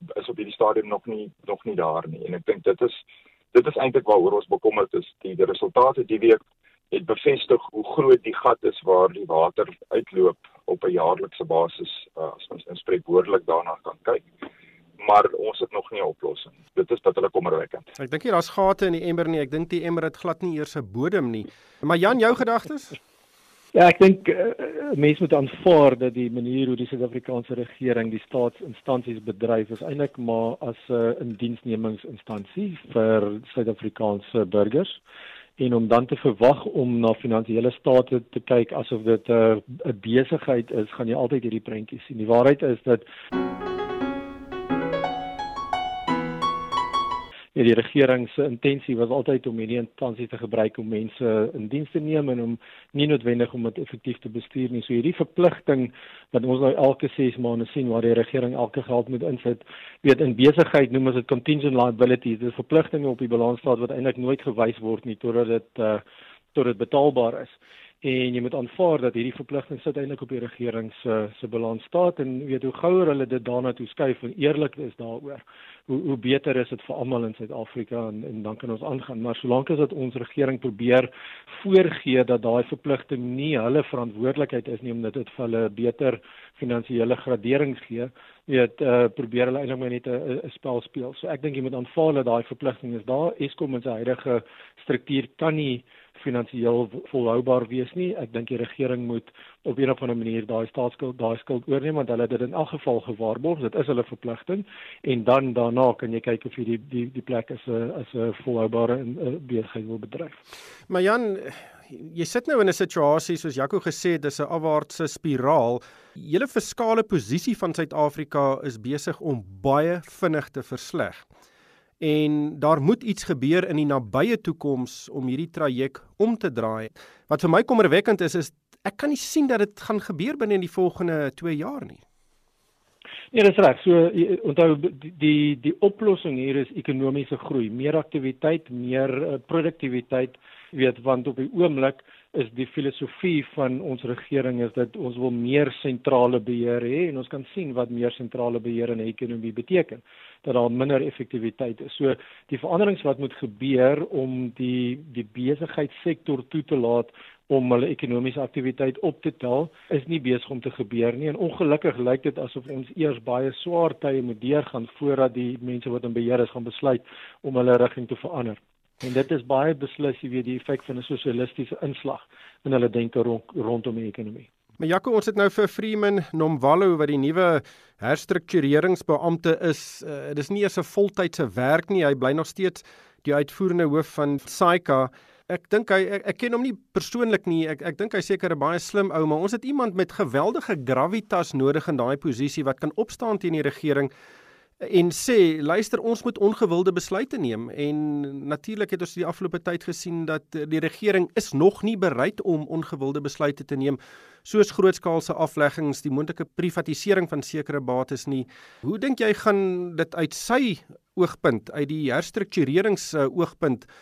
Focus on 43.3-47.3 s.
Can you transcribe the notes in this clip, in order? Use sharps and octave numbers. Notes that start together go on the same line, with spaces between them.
B2 F#3 C#4 F#4
G#4
F#4
G#4
F#4
C#4
F#4
E3 C#4 G#4
B4
C#5
F#5
G#5
C#6
F#5
E3 B3 B5
C#6
C#6
B5
C#6
B5